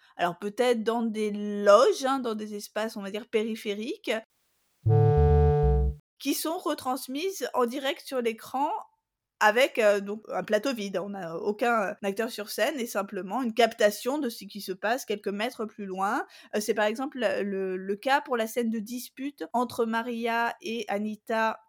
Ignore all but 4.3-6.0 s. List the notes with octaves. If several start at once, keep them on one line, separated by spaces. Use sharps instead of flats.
A2 D3
D#2
D#2
C2